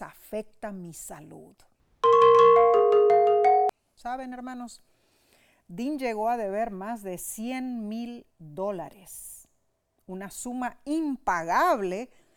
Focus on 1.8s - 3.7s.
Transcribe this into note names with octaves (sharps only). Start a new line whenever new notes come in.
A#4 C6
C#6
A#4 C6
C6
A#4 C#6
F5
G#4
G#4
F5
G#4
F#5